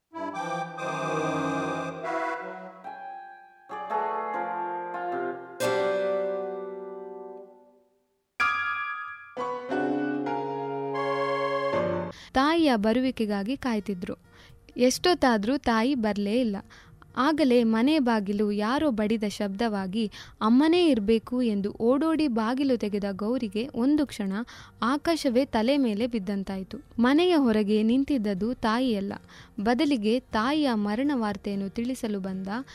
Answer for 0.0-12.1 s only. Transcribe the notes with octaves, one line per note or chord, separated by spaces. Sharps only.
G2 E4
E3 F3 G5 D6
F#2 D#3 E3 C5 D6 D#6
E4 F#4 B4 E5 F5
F#3
G5 G#5
F#3 G#4 D5
A3 F#4 G#4 B4
F3 F4 A#4
F4 G#5
C3
F#3 G3 B3 D4 B4 C5
D6 D#6 F6 G#6 D7
B3 B5 C#6
C#3 C4 D4 F#4
A#4 F5 G#5
C#5 C6
G1 F3 D5